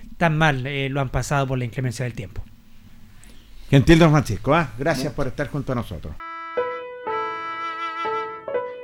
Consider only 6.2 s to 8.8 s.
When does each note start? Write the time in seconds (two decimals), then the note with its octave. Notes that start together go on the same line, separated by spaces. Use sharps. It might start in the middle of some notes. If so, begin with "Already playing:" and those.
Already playing: E4
6.57 B4
7.06 E4 A4
8.05 A4
8.48 C#5
8.54 B4